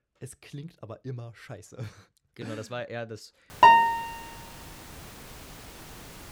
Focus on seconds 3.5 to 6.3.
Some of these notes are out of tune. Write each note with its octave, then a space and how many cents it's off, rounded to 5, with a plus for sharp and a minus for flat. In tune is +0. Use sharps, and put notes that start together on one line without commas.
A#5 -20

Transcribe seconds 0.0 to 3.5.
es klingt aber immer scheiße. Genau, das war eher, das